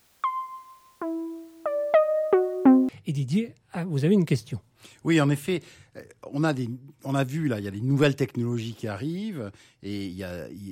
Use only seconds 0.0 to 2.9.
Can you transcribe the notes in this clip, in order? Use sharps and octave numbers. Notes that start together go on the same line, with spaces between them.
C6
E4
D5
D#5
F#4
C4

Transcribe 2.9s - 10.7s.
Et Didier, ah, vous avez une question. Oui, en effet, euh, on a des, on a vu là, il y a des nouvelles technologies qui arrivent et il y a,